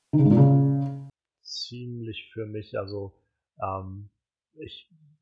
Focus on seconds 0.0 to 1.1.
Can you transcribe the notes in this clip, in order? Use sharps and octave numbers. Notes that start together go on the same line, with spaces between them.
D#3
C#3
G#2
A#2
C#3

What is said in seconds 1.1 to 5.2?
ziemlich für mich. Also ähm, ich,